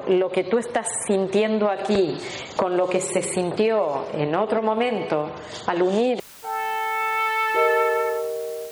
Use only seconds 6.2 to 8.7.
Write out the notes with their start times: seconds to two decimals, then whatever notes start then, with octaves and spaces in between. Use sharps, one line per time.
6.44 A4 G5
7.54 G4 A#4 D#5